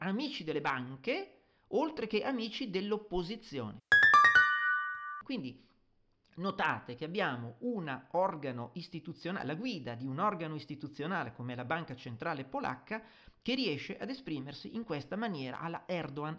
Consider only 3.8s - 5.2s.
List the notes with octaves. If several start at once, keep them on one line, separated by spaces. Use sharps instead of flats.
G#6
A6
D6
A#6
F#6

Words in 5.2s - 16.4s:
Quindi Notate che abbiamo un organo istituzionale, la guida di un organo istituzionale come la Banca Centrale Polacca, che riesce ad esprimersi in questa maniera, alla Erdogan,